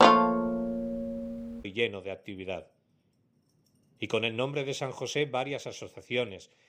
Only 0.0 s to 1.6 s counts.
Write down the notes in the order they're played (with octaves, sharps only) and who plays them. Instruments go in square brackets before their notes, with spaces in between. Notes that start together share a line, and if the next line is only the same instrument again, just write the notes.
[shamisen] F3 A3 F4 [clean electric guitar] A#3 C#5